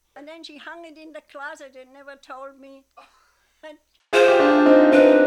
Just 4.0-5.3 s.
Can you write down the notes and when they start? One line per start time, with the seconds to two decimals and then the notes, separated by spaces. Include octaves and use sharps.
4.13 F4 G#4 C5
4.28 G4
4.40 D4 F4
4.66 C4 D#4
4.92 C4 D#4 B4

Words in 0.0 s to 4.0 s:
and then she hung it in the closet and never told me. And,